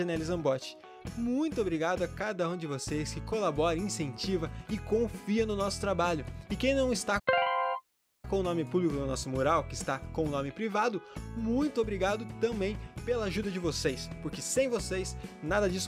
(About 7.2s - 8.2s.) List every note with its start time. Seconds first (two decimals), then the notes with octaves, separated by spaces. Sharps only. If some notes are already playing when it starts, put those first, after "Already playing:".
7.29 C5
7.33 F5
7.38 G5
7.42 B5
7.46 C6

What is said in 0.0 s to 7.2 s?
Nelly Zambotti. Muito obrigado a cada um de vocês que colabora, incentiva e confia no nosso trabalho. E quem não está